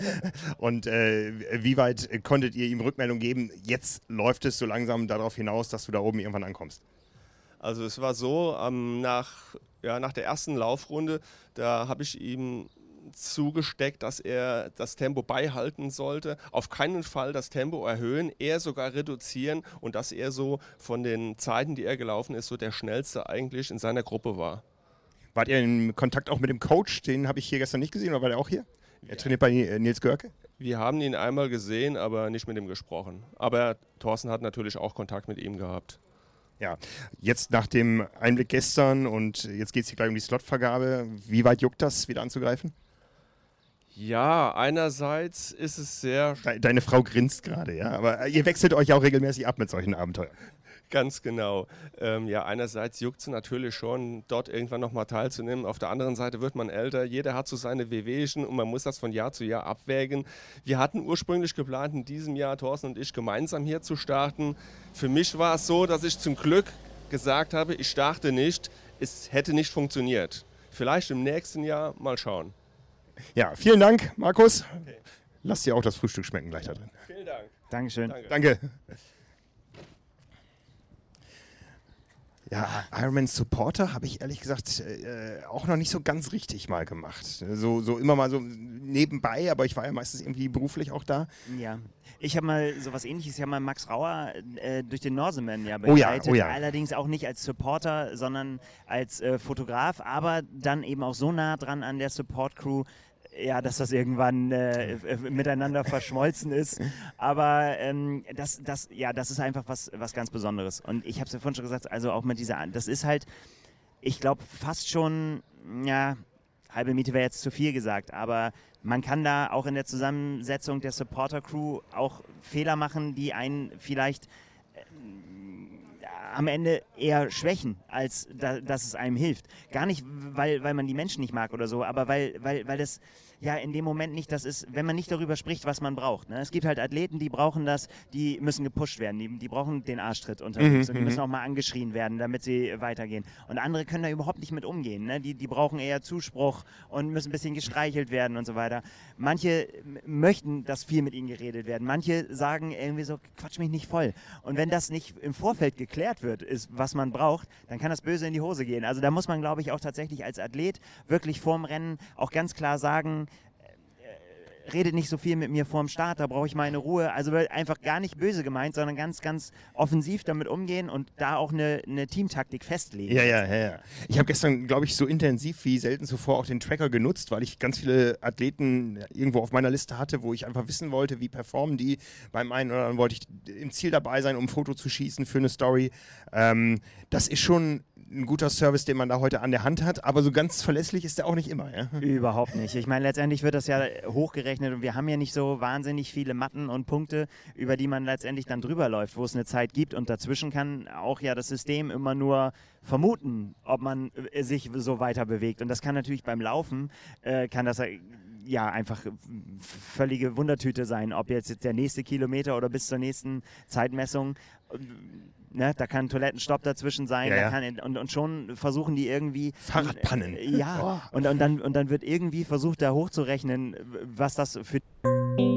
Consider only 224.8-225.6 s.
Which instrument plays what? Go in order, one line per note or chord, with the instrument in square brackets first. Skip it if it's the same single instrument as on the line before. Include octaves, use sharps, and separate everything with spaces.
[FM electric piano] B2 C5
G3 B3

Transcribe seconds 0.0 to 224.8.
Und äh, wie weit konntet ihr ihm Rückmeldung geben? Jetzt läuft es so langsam darauf hinaus, dass du da oben irgendwann ankommst. Also es war so, ähm, nach, ja, nach der ersten Laufrunde, da habe ich ihm zugesteckt, dass er das Tempo beibehalten sollte. Auf keinen Fall das Tempo erhöhen, eher sogar reduzieren und dass er so von den Zeiten, die er gelaufen ist, so der schnellste eigentlich in seiner Gruppe war. Wart ihr in Kontakt auch mit dem Coach? Den habe ich hier gestern nicht gesehen, oder war der auch hier? Er trainiert bei Nils Görke? Wir haben ihn einmal gesehen, aber nicht mit ihm gesprochen. Aber Thorsten hat natürlich auch Kontakt mit ihm gehabt. Ja, jetzt nach dem Einblick gestern und jetzt geht es hier gleich um die Slotvergabe. Wie weit juckt das, wieder anzugreifen? Ja, einerseits ist es sehr. De deine Frau grinst gerade, ja. Aber ihr wechselt euch auch regelmäßig ab mit solchen Abenteuern. Ganz genau. Ähm, ja, einerseits juckt es natürlich schon, dort irgendwann nochmal teilzunehmen. Auf der anderen Seite wird man älter. Jeder hat so seine Wehwehchen und man muss das von Jahr zu Jahr abwägen. Wir hatten ursprünglich geplant, in diesem Jahr, Thorsten und ich, gemeinsam hier zu starten. Für mich war es so, dass ich zum Glück gesagt habe, ich starte nicht. Es hätte nicht funktioniert. Vielleicht im nächsten Jahr mal schauen. Ja, vielen Dank, Markus. Okay. Lass dir auch das Frühstück schmecken gleich da drin. Vielen Dank. Dankeschön. Danke. Danke. Ja, Ironman Supporter habe ich ehrlich gesagt äh, auch noch nicht so ganz richtig mal gemacht. So, so immer mal so nebenbei, aber ich war ja meistens irgendwie beruflich auch da. Ja, ich habe mal sowas ähnliches, ich habe mal Max Rauer äh, durch den Norseman ja begleitet. Oh ja, oh ja. Allerdings auch nicht als Supporter, sondern als äh, Fotograf, aber dann eben auch so nah dran an der Support-Crew, ja, dass das irgendwann äh, miteinander verschmolzen ist. Aber ähm, das, das, ja, das ist einfach was, was ganz Besonderes. Und ich habe es ja vorhin schon gesagt, also auch mit dieser, das ist halt, ich glaube, fast schon, ja, halbe Miete wäre jetzt zu viel gesagt, aber man kann da auch in der Zusammensetzung der Supporter-Crew auch Fehler machen, die einen vielleicht am Ende eher schwächen, als da, dass es einem hilft. Gar nicht, weil, weil man die Menschen nicht mag oder so, aber weil, weil, weil das ja in dem Moment nicht das ist, wenn man nicht darüber spricht, was man braucht. Ne? Es gibt halt Athleten, die brauchen das, die müssen gepusht werden, die, die brauchen den Arschtritt unterwegs Mhm, und die mhm. müssen auch mal angeschrien werden, damit sie weitergehen. Und andere können da überhaupt nicht mit umgehen. Ne? Die, die brauchen eher Zuspruch und müssen ein bisschen gestreichelt werden und so weiter. Manche möchten, dass viel mit ihnen geredet werden. Manche sagen irgendwie so, quatsch mich nicht voll. Und wenn das nicht im Vorfeld geklärt wird, ist, was man braucht, dann kann das böse in die Hose gehen. Also da muss man, glaube ich, auch tatsächlich als Athlet wirklich vorm Rennen auch ganz klar sagen, redet nicht so viel mit mir vorm Start, da brauche ich meine Ruhe. Also einfach gar nicht böse gemeint, sondern ganz, ganz offensiv damit umgehen und da auch eine, eine Teamtaktik festlegen. Ja, ja, ja, ja. Ich habe gestern, glaube ich, so intensiv wie selten zuvor auch den Tracker genutzt, weil ich ganz viele Athleten irgendwo auf meiner Liste hatte, wo ich einfach wissen wollte, wie performen die. Beim einen oder anderen wollte ich im Ziel dabei sein, um ein Foto zu schießen für eine Story. Ähm, das ist schon ein guter Service, den man da heute an der Hand hat, aber so ganz verlässlich ist der auch nicht immer. Ja? Überhaupt nicht. Ich meine, letztendlich wird das ja hochgerechnet und wir haben ja nicht so wahnsinnig viele Matten und Punkte, über die man letztendlich dann drüber läuft, wo es eine Zeit gibt und dazwischen kann auch ja das System immer nur vermuten, ob man äh, sich so weiter bewegt. Und das kann natürlich beim Laufen, äh, kann das äh, ja einfach völlige Wundertüte sein, ob jetzt der nächste Kilometer oder bis zur nächsten Zeitmessung. Ne, da kann ein Toilettenstopp dazwischen sein, Ja, ja. kann, und, und schon versuchen die irgendwie Fahrradpannen. Äh, Ja, und, und, dann, und dann wird irgendwie versucht, da hochzurechnen, was das für